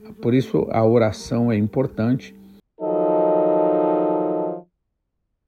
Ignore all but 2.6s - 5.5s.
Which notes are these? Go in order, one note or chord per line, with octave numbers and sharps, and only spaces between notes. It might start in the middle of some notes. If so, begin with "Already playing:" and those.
D#3 F3 F#3 D#4 A4 D#5